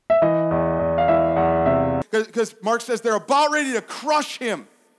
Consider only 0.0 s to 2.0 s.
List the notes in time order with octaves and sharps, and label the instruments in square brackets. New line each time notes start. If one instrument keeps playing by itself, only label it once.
[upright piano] E5
E3 D#5
E2
E2
F5
E3 E5
E2 F#5
C3 E5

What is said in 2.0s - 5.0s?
Because Mark says they're about ready to crush him.